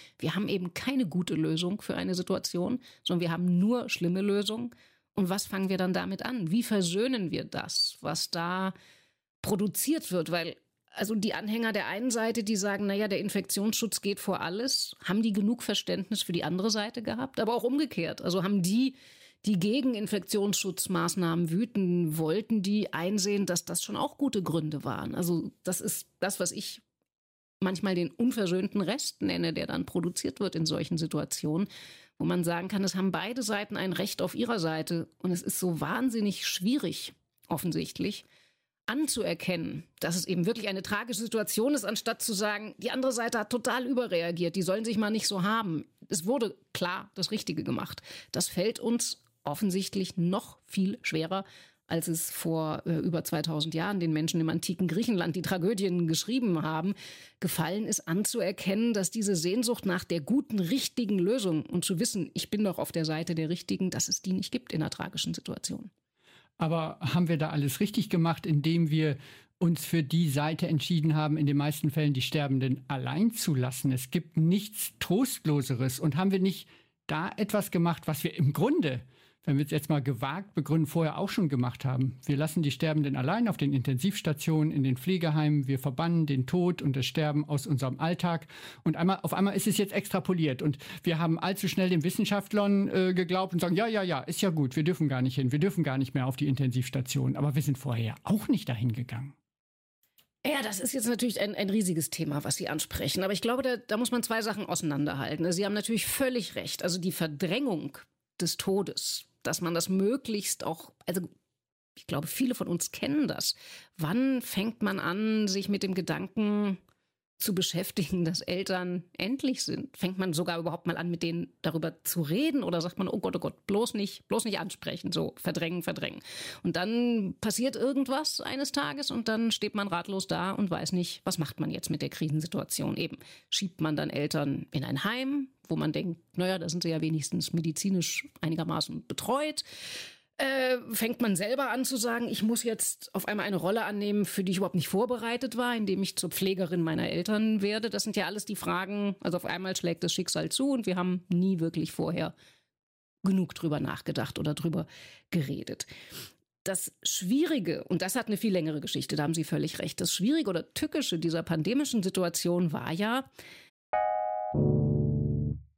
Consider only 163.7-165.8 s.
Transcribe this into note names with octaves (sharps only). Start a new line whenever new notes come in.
D#5 F#5 G#5
D2 G#2 B2 D3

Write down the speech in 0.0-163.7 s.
wir haben eben keine gute Lösung für eine Situation, sondern wir haben nur schlimme Lösungen. Und was fangen wir dann damit an? Wie versöhnen wir das, was da produziert wird? Weil also die Anhänger der einen Seite, die sagen, naja, der Infektionsschutz geht vor alles, haben die genug Verständnis für die andere Seite gehabt? Aber auch umgekehrt. Also haben die die gegen Infektionsschutzmaßnahmen wüten wollten, die einsehen, dass das schon auch gute Gründe waren. Also das ist das, was ich manchmal den unversöhnten Rest nenne, der dann produziert wird in solchen Situationen, wo man sagen kann, es haben beide Seiten ein Recht auf ihrer Seite und es ist so wahnsinnig schwierig, offensichtlich, anzuerkennen, dass es eben wirklich eine tragische Situation ist, anstatt zu sagen, die andere Seite hat total überreagiert, die sollen sich mal nicht so haben. Es wurde klar das Richtige gemacht. Das fällt uns offensichtlich noch viel schwerer, als es vor äh, über 2000 Jahren den Menschen im antiken Griechenland, die Tragödien geschrieben haben, gefallen ist anzuerkennen, dass diese Sehnsucht nach der guten, richtigen Lösung und zu wissen, ich bin doch auf der Seite der richtigen, dass es die nicht gibt in einer tragischen Situation. Aber haben wir da alles richtig gemacht, indem wir uns für die Seite entschieden haben, in den meisten Fällen die Sterbenden allein zu lassen? Es gibt nichts Trostloseres. Und haben wir nicht da etwas gemacht, was wir im Grunde wenn wir es jetzt mal gewagt begründen, vorher auch schon gemacht haben. Wir lassen die Sterbenden allein auf den Intensivstationen, in den Pflegeheimen. Wir verbannen den Tod und das Sterben aus unserem Alltag. Und einmal, auf einmal ist es jetzt extrapoliert. Und wir haben allzu schnell den Wissenschaftlern äh, geglaubt und sagen, ja, ja, ja, ist ja gut, wir dürfen gar nicht hin. Wir dürfen gar nicht mehr auf die Intensivstation. Aber wir sind vorher auch nicht dahin gegangen. Ja, das ist jetzt natürlich ein, ein riesiges Thema, was Sie ansprechen. Aber ich glaube, da, da muss man zwei Sachen auseinanderhalten. Sie haben natürlich völlig recht. Also die Verdrängung des Todes, dass man das möglichst auch, also ich glaube, viele von uns kennen das. Wann fängt man an, sich mit dem Gedanken zu beschäftigen, dass Eltern endlich sind? Fängt man sogar überhaupt mal an, mit denen darüber zu reden oder sagt man, oh Gott, oh Gott, bloß nicht, bloß nicht ansprechen, so verdrängen, verdrängen. Und dann passiert irgendwas eines Tages und dann steht man ratlos da und weiß nicht, was macht man jetzt mit der Krisensituation eben. Schiebt man dann Eltern in ein Heim, wo man denkt, naja, da sind sie ja wenigstens medizinisch einigermaßen betreut. Äh, fängt man selber an zu sagen, ich muss jetzt auf einmal eine Rolle annehmen, für die ich überhaupt nicht vorbereitet war, indem ich zur Pflegerin meiner Eltern werde. Das sind ja alles die Fragen. Also auf einmal schlägt das Schicksal zu und wir haben nie wirklich vorher genug drüber nachgedacht oder drüber geredet. Das Schwierige, und das hat eine viel längere Geschichte, da haben Sie völlig recht, das Schwierige oder Tückische dieser pandemischen Situation war ja,